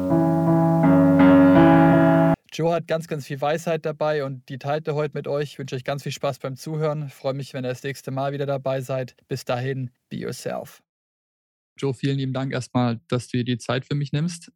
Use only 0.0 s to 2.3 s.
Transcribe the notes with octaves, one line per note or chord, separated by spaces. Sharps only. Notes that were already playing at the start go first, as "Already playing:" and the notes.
Already playing: F#2
E3
E3
F#2
F#2
E3
E3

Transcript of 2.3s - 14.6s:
Joe hat ganz, ganz viel Weisheit dabei und die teilt er heute mit euch. Ich wünsche euch ganz viel Spaß beim Zuhören. Ich freue mich, wenn ihr das nächste Mal wieder dabei seid. Bis dahin, be yourself. Joe, vielen lieben Dank erstmal, dass du dir die Zeit für mich nimmst.